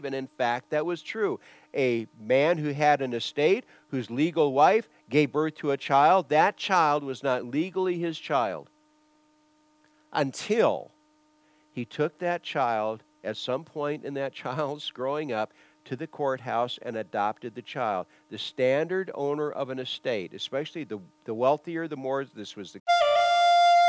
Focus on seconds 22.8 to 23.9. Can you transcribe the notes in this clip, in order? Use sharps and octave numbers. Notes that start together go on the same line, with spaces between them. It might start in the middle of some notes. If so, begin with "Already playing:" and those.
F5
D5
F5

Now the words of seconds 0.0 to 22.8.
And in fact, that was true. A man who had an estate, whose legal wife gave birth to a child, that child was not legally his child until he took that child at some point in that child's growing up to the courthouse and adopted the child. The standard owner of an estate, especially the, the wealthier, the more this was the